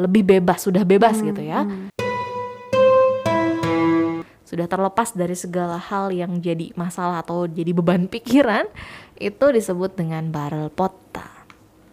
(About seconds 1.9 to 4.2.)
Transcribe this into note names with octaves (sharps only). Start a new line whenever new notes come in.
B4
C5
E4
E3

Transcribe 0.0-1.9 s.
lebih bebas, sudah bebas gitu ya